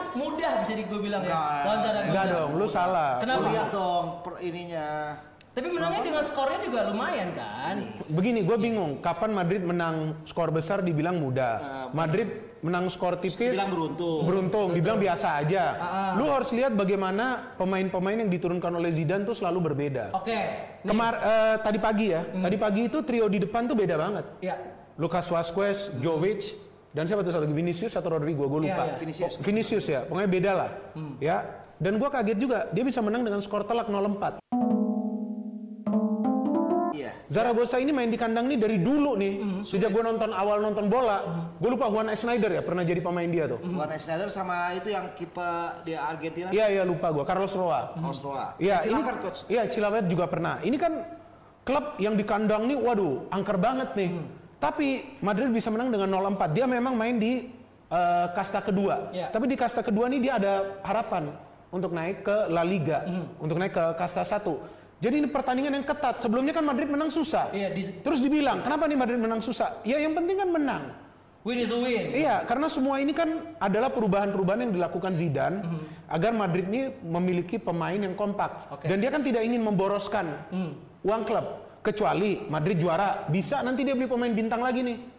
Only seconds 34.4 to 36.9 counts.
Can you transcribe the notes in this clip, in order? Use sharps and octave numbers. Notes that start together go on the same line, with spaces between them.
B3
A3
G#3
G#3
A3
C4
D4
E4
F4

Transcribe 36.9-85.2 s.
Iya. Zaragoza ini main di kandang nih dari dulu nih, sejak gue nonton awal nonton bola, gue lupa Juan Schneider ya pernah jadi pemain dia tuh. Juan Schneider sama itu yang kiper di Argentina. Iya iya lupa gue, Carlos Roa. Osloa. Iya, ini Chilavert, coach. Iya, Chilavert juga pernah. Ini kan klub yang di kandang nih, waduh, angker banget nih. Tapi Madrid bisa menang dengan 0-4. Dia memang main di eh, kasta kedua. Iya. Tapi di kasta kedua nih dia ada harapan untuk naik ke La Liga, untuk naik ke kasta 1. Jadi ini pertandingan yang ketat. Sebelumnya kan Madrid menang susah. Iya, di- Terus dibilang, kenapa nih Madrid menang susah? Ya yang penting kan menang. Win is a win. Iya, karena semua ini kan adalah perubahan-perubahan yang dilakukan Zidane agar Madrid ini memiliki pemain yang kompak. Oke. Dan dia kan tidak ingin memboroskan uang klub. Kecuali Madrid juara, bisa nanti dia beli pemain bintang lagi nih